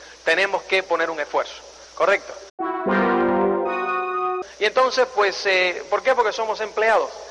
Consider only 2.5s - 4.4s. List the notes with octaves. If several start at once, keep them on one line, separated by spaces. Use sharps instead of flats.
E4 F#4
G3 B3 F4 G4 A#4 C5
F#4 D#6